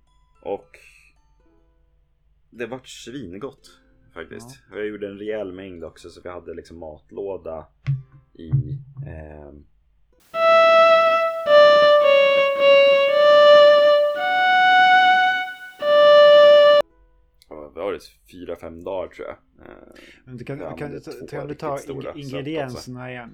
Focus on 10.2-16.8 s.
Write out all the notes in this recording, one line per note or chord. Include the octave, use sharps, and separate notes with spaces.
E5
D5
C#5
C#5
D5
F#5
D5